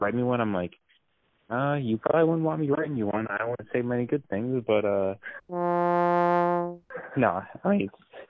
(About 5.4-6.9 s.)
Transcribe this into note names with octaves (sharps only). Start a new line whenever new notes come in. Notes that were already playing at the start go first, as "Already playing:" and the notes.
F3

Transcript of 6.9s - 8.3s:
no, I mean, it's,